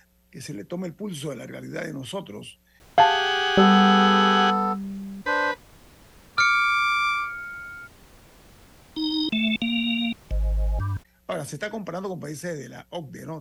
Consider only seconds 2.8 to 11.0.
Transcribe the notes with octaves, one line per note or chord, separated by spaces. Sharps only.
G4 G#4 F5 F#5 A5
G3 B3 A4
D4 B4 C5
D6 F6 C#7
D#4
A3
A#3
G#1
G2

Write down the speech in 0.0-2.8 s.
que se le tome el pulso de la realidad de nosotros